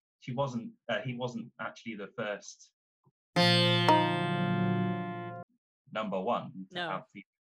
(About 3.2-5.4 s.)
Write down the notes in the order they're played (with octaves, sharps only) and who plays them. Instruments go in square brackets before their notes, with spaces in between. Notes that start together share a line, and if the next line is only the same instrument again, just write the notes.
[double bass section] A#2 [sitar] F3
[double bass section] A#2 D3 F#3 [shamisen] D#4